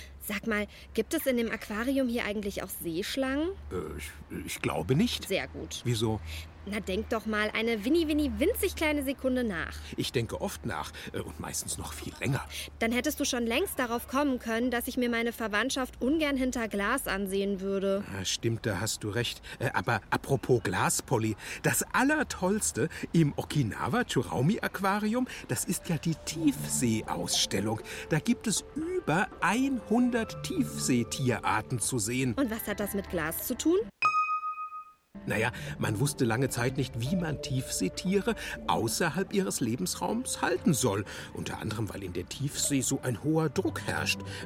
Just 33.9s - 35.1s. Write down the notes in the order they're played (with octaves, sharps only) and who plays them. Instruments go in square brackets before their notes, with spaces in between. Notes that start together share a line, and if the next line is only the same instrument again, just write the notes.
[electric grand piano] D#6 D#7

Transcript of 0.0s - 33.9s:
Sag mal, gibt es in dem Aquarium hier eigentlich auch Seeschlangen? Äh, ich, ich glaube nicht. Sehr gut. Wieso? Na, denk doch mal eine winni, winni, winzig kleine Sekunde nach. Ich denke oft nach äh, und meistens noch viel länger. Dann hättest du schon längst darauf kommen können, dass ich mir meine Verwandtschaft ungern hinter Glas ansehen würde. Ja, stimmt, da hast du recht. Äh, aber apropos Glaspolly, das Allertollste im Okinawa Churaumi Aquarium, das ist ja die Tiefseeausstellung. Da gibt es über 100 Tiefseetierarten zu sehen. Und was hat das mit Glas zu tun?